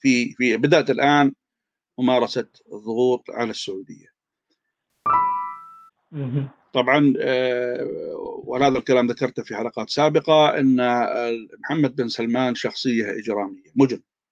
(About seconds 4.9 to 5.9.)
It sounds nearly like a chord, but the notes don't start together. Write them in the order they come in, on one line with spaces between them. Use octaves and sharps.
D6 E6 B5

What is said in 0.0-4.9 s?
في في بدأت الآن ممارسة الضغوط على السعودية.